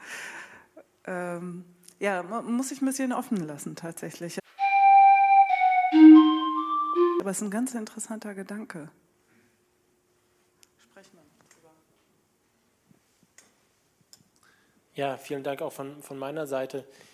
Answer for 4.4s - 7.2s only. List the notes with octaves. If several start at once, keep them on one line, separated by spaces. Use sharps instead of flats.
G5
F#5
D#4
C6
D6
F4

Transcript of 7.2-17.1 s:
Aber es ist ein ganz interessanter Gedanke. Sprechen wir Ja, vielen Dank auch von, von meiner Seite.